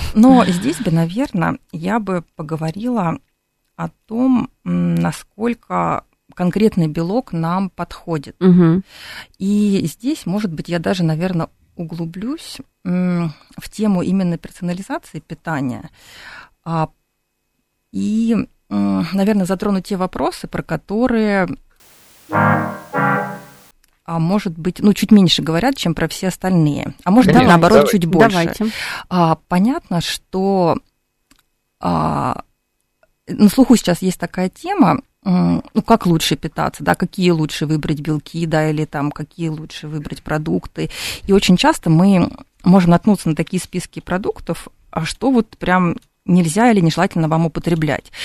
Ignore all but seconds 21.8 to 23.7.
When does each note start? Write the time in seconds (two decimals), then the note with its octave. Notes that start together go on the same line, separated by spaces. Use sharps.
22.31 G#2 D#3 G3 A#3
22.93 C#3 E3 G3 C#4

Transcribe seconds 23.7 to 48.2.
а может быть, ну, чуть меньше говорят, чем про все остальные. А может быть, наоборот, давай. чуть больше. Давайте. А, понятно, что а, на слуху сейчас есть такая тема, ну, как лучше питаться, да, какие лучше выбрать белки, да, или там какие лучше выбрать продукты. И очень часто мы можем наткнуться на такие списки продуктов, а что вот прям нельзя или нежелательно вам употреблять.